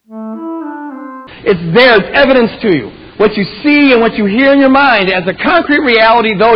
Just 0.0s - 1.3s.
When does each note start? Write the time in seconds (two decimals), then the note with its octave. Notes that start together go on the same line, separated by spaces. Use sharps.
0.07 A3
0.35 E4
0.63 D4
0.92 C4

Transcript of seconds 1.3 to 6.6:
it's there. It's evidence to you. What you see and what you hear in your mind as a concrete reality, though